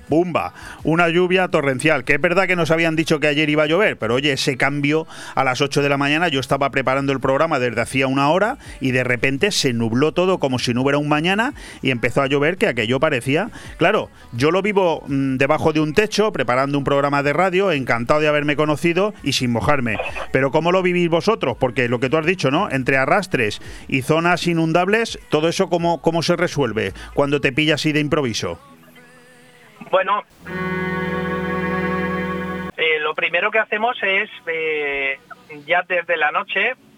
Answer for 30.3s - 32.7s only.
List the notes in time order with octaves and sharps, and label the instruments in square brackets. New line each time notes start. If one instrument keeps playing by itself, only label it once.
[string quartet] E2 F#3